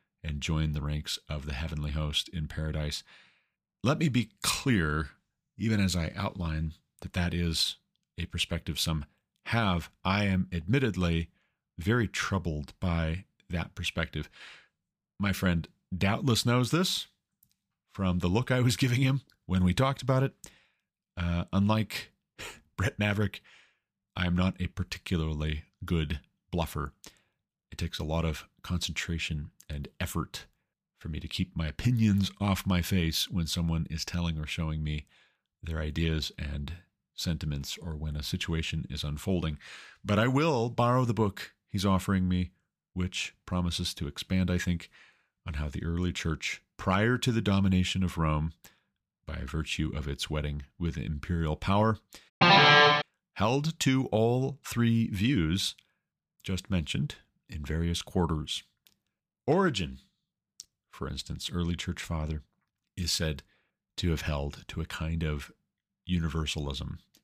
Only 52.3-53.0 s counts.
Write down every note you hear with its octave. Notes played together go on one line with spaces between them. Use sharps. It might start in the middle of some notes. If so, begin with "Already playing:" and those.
F3
G3
D3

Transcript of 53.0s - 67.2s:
held to all three views just mentioned in various quarters. Origen, for instance, early church father, is said to have held to a kind of universalism